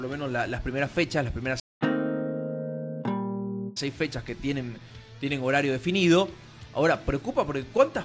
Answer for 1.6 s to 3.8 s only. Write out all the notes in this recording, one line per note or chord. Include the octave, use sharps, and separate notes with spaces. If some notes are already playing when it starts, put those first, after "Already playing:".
D#3 A3 A#3 C4 D#4
A#2 G3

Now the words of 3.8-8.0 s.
seis fechas que tienen, tienen horario definido. Ahora, preocupa porque ¿cuántas